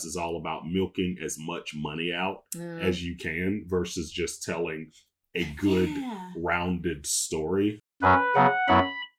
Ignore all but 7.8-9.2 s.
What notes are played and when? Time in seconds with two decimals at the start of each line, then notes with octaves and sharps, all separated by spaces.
8.02 F#2 F#3 C#4 B4
8.35 C#3 F#3 B3 F#5
8.67 F#2 F#3 B3 E4 B5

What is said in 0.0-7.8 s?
is all about milking as much money out Mm. as you can versus just telling a good Yeah. rounded story.